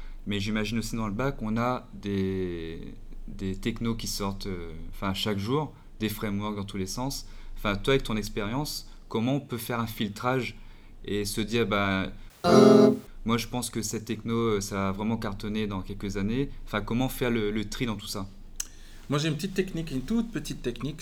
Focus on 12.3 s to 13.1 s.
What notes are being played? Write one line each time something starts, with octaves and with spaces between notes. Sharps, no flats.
A2 C3 F3 G#3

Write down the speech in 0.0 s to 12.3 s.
mais j'imagine aussi dans le bac, on a des, des technos qui sortent euh, enfin, chaque jour, des frameworks dans tous les sens. Enfin, toi, avec ton expérience, comment on peut faire un filtrage et se dire, bah,